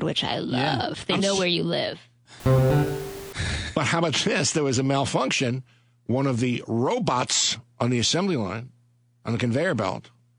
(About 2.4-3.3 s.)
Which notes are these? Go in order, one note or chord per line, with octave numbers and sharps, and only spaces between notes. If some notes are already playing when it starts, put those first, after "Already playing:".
C3
C3
D3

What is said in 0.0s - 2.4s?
which I love. They know where you live.